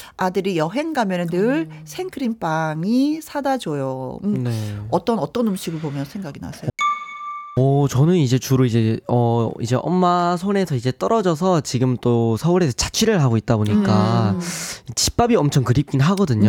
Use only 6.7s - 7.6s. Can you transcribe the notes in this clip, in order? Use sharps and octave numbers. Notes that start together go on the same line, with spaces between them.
D6 C#7